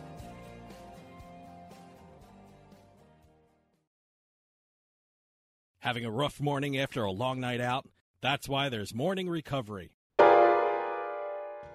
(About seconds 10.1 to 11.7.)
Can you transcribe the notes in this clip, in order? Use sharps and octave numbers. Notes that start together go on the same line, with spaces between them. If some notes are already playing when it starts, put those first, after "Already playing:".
F4 G#4 A#4 B4 D5 G5